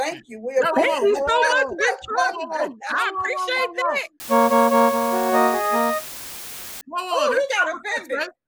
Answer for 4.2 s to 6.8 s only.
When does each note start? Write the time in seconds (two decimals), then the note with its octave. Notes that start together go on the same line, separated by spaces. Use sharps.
4.30 A#3 C#5
4.50 A#3 C#5
4.71 A#3 C#5
4.92 A#3
5.12 F#4
5.32 A#3 D#5
5.53 G#4
5.73 A#3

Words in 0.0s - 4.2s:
thank you. We appreciate thank you so much. I appreciate that.